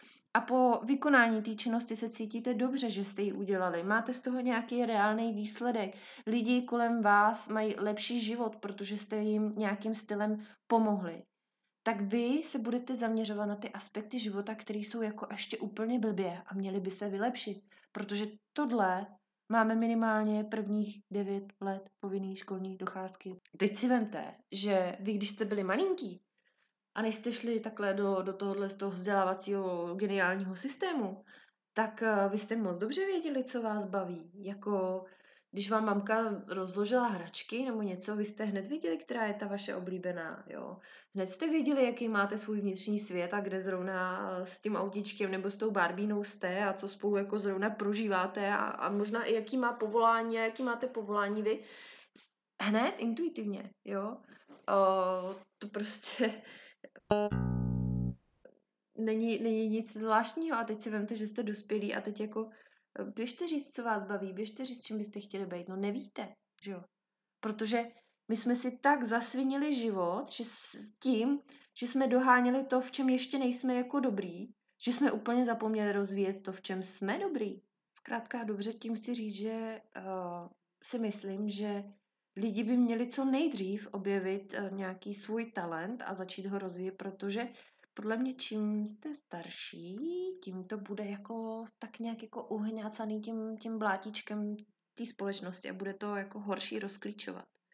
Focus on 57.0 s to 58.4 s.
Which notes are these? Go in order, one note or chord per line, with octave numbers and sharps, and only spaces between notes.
G#3
B1